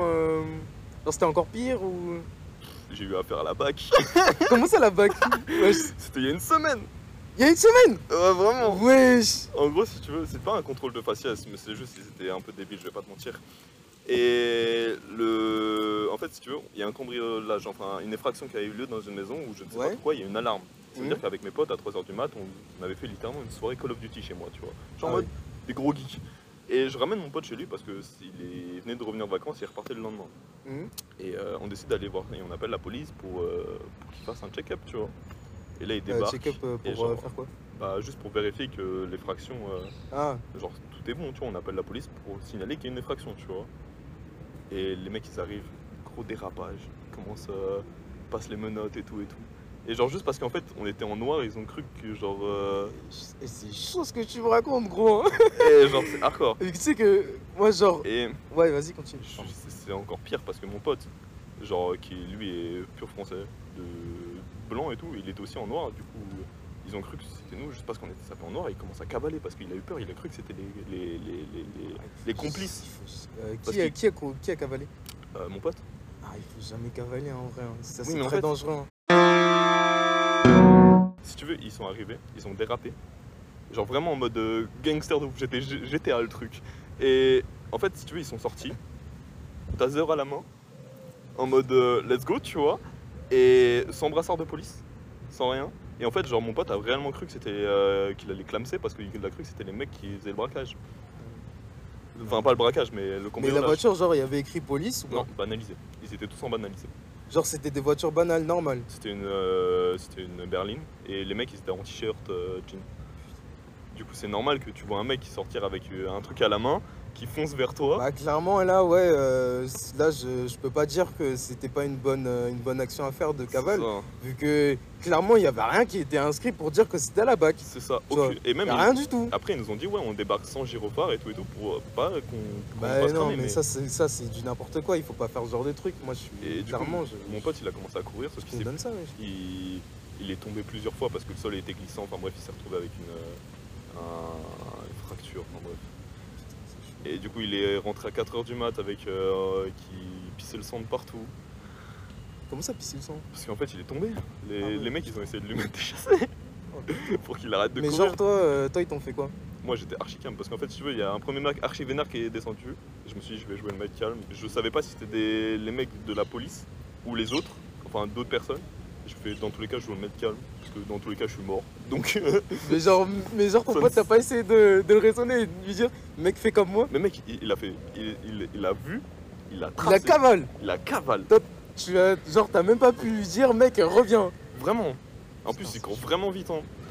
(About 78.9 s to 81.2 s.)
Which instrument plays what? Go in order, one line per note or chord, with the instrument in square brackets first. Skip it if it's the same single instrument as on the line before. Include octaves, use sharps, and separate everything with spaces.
[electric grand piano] F3 [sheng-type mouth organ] E4 D6
[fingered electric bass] D#2 B2 [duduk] F#3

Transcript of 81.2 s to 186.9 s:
si tu veux, ils sont arrivés, ils ont dérapé. Genre vraiment en mode euh, gangster de ouf, j'étais G- GTA le truc. Et en fait, si tu veux, ils sont sortis, taser à la main, en mode euh, let's go, tu vois, et sans brassard de police, sans rien. Et en fait, genre mon pote a réellement cru que c'était euh, qu'il allait clamser parce qu'il a cru que c'était les mecs qui faisaient le braquage. Enfin, pas le braquage, mais le Mais cambriolage. la voiture, genre, il y avait écrit police ou Non, pas banalisé. Ils étaient tous en banalisé. Genre, c'était des voitures banales, normales. C'était une, euh, c'était une berline et les mecs ils étaient en t-shirt euh, jean. Du coup c'est normal que tu vois un mec qui sortir avec euh, un truc à la main, qui fonce vers toi. Bah, clairement, là, ouais, euh, là, je, je peux pas dire que c'était pas une bonne, euh, une bonne action à faire de cavale, vu que clairement, il y avait rien qui était inscrit pour dire que c'était à la BAC. C'est ça. Et même ils- rien du tout. après ils nous ont dit ouais on débarque sans gyrophare et tout et tout pour pas qu'on qu'on Bah non, cramer, mais, ça, c'est ça, c'est du n'importe quoi. Il faut pas faire ce genre de truc. Moi, je suis Et du clairement, coup, je, mon pote il a commencé à courir sauf qu'il me s'est- donne ça. wesh. il, il est tombé plusieurs fois parce que le sol était glissant. Enfin bref il s'est retrouvé avec une, un- une fracture. Enfin bref. Et du coup il est rentré à 4h du mat avec euh, qui pissait le sang de partout. Comment ça, pisser le sang? Parce qu'en fait, il est tombé. Les, Ah ouais. les mecs, ils ont essayé de lui mettre des chassés pour qu'il arrête de Mais courir. genre, toi, euh, toi, ils t'ont fait quoi? Moi, j'étais archi calme parce qu'en fait, si tu veux, il y a un premier mec archi vénère qui est descendu. Et je me suis dit, je vais jouer le mec calme. Je savais pas si c'était des- les mecs de la police ou les autres, enfin d'autres personnes. Je fais, dans tous les cas, je joue le mec calme parce que dans tous les cas, je suis mort. Donc, mais genre, mais genre, ton Ça pote, me- t'as pas essayé de, de le raisonner et de lui dire, mec, fais comme moi? mais mec, il, il a fait, il, il- il a vu, il a Il tracé, a cavale. il a cavale. Tu as, genre, t'as même pas pu lui dire, mec, reviens. Vraiment. En plus, il court vraiment vite, hein.